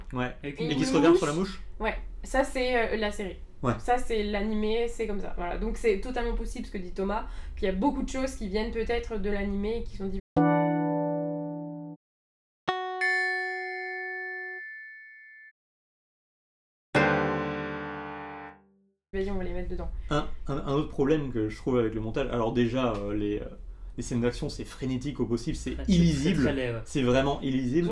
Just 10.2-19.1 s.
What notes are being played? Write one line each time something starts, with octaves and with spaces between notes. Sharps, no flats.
E3 D4 B4 D5 F#5
F#4
A6 C7 C#7
D#2 D3 G3 B4 C5